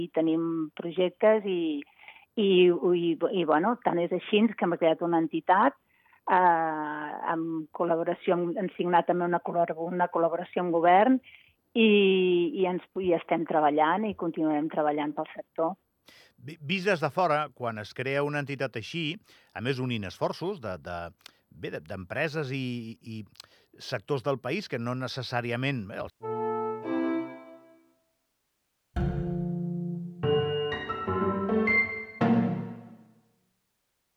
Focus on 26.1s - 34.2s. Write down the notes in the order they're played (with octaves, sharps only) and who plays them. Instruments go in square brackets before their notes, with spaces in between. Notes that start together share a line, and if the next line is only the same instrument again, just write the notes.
[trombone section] A#2 A4
[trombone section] C3 [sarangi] E4
[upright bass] D3 F3
[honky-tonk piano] D3
A#6
E6
F#2
G3
A3
C7
[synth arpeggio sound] A#2 D#3 E3 F#3 A3 A#3